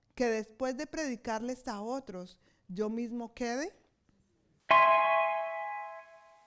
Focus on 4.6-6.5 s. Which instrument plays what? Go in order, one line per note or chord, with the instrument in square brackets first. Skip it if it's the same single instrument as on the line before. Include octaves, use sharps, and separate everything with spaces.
[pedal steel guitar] E5 G#5 C6 C#6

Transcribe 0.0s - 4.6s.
que después de predicarles a otros, yo mismo quede